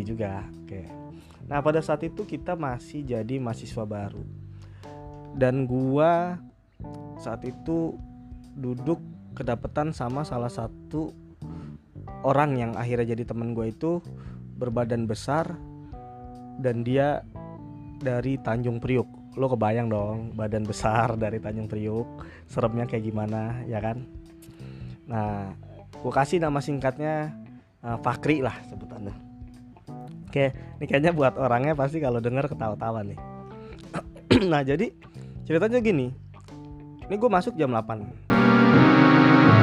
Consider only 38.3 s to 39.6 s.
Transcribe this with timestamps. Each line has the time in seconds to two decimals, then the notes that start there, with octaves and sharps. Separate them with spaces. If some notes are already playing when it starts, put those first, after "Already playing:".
Already playing: B2 G3 A#3 C#4
38.73 C3 D#3 F#3 C#4
39.47 A2 F#3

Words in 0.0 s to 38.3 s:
juga. Oke. Nah, pada saat itu kita masih jadi mahasiswa baru. Dan gua saat itu duduk kedapatan sama salah satu orang yang akhirnya jadi temen gue itu berbadan besar dan dia dari Tanjung Priuk. Lo kebayang dong badan besar dari Tanjung Priuk seremnya kayak gimana ya kan? Nah gue kasih nama singkatnya uh, Fakri lah sebutannya oke ini kayaknya buat orangnya pasti kalau denger ketawa-tawa nih. Nah jadi ceritanya gini. Ini gue masuk jam 8